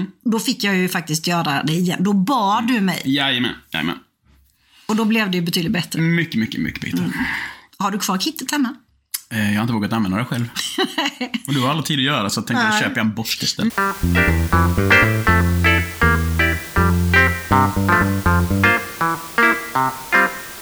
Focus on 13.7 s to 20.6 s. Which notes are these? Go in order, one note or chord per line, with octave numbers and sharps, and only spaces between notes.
G3
F2
D4 G4 A#4 E5
E2
F2 E3
G2
A#3 D4 G4 C5
A2
F2 A3
E4 A4 D5
E2 A#3
E4 G4 D5
F2 G3
C4 G4
G2 C3
G2
F3 A3
G2
F2 F3
G2
A#3 F4 C5
E3
A#3 E4
C3
G3 C4 F4